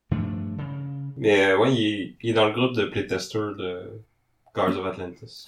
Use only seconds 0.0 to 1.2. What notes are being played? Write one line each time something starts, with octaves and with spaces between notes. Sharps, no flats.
G2 F3 A3 D4
C#3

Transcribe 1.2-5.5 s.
Mais euh, ouais, il est, il est dans le groupe de playtesters de Guards of Atlantis.